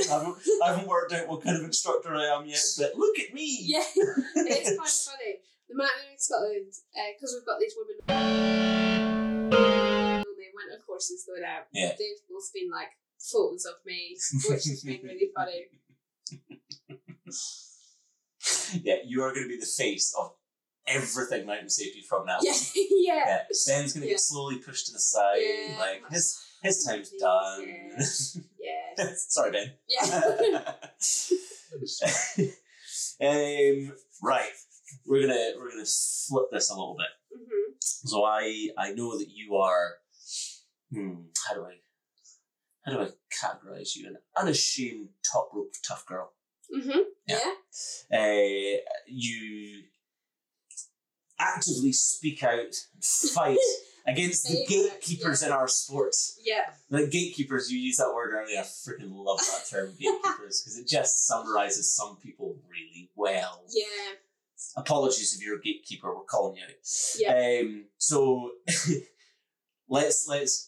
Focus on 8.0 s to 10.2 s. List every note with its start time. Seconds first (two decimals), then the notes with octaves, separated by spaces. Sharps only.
8.09 D3 F#3 A3 C#5 G5
9.52 G#3 A#4 C5 D#6 F6